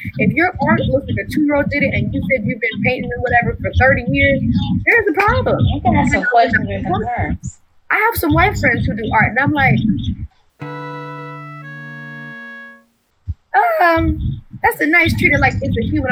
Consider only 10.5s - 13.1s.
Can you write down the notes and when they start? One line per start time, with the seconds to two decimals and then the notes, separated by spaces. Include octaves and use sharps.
10.62 D3 B4 E5
11.63 A#3 C#5